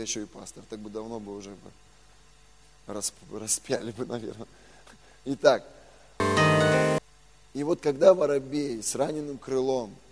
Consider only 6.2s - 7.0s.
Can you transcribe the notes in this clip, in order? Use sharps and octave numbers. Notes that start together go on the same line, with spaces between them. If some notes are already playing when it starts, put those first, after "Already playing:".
Already playing: G2 A3 C5
D#3 D#5
F#5
C4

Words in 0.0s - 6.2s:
еще и пастор. Так бы давно бы уже бы расп, распяли бы, наверное. Итак,